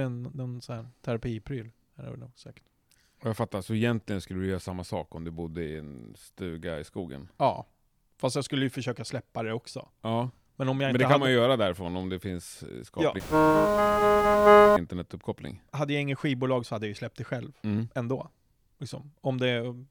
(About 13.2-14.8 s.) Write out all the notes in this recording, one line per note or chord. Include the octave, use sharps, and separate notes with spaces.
D#3
G#3
G#4
G#3
G#3
G#4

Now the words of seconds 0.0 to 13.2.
det är en, en så här terapipryl. Är det väl nog säkert. Jag fattar, så egentligen skulle du göra samma sak om du bodde i en stuga i skogen? Ja, fast jag skulle ju försöka släppa det också. Ja, Men om jag men inte det kan hade, man ju göra därifrån om det finns skaplig